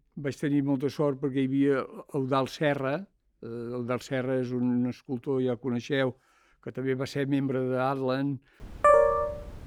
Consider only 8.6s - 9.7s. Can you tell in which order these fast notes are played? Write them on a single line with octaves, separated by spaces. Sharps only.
D5 C#5 A#4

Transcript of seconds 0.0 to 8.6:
vaig tenir molta sort perquè hi havia el Dal Serra. Eh, el Dal Serra és un escultor, ja el coneixeu, que també va ser membre d'Adlan